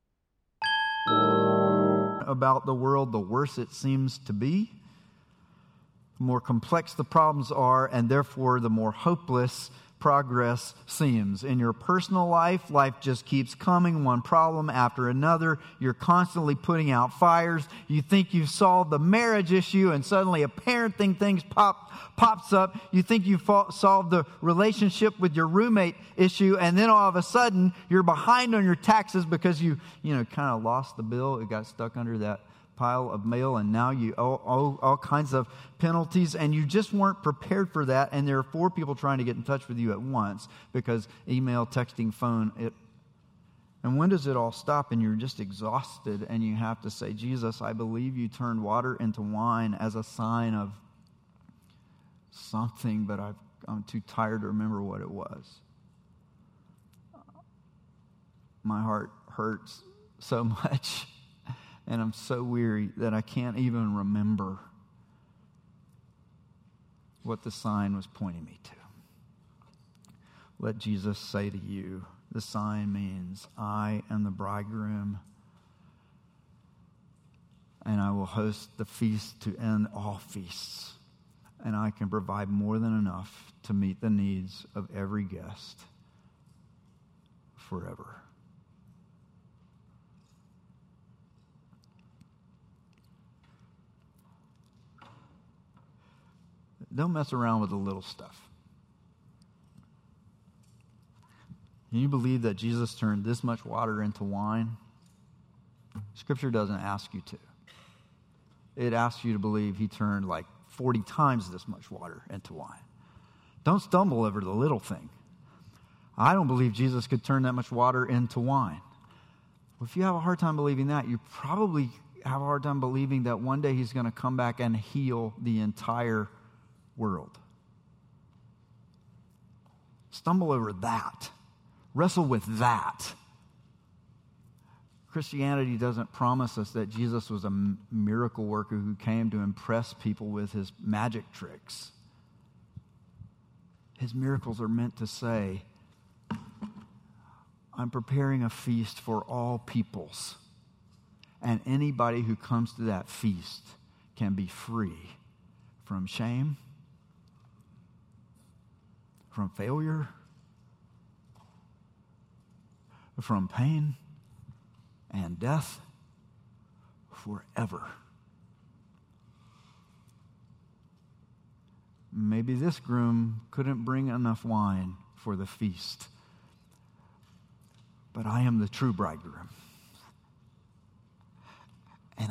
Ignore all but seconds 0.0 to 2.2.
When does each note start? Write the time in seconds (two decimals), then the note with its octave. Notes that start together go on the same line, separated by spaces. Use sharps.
0.62 A5 G#6 G7
1.07 A2 D#3 G3 E6